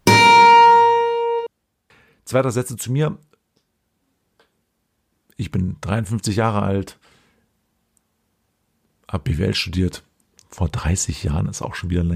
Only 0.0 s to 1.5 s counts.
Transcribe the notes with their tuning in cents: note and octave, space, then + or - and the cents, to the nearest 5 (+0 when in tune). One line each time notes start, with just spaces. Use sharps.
A#4 +5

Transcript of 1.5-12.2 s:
Zweiter Sätze zu mir. Ich bin 53 Jahre alt, habe BWL studiert. Vor 30 Jahren ist auch schon wieder eine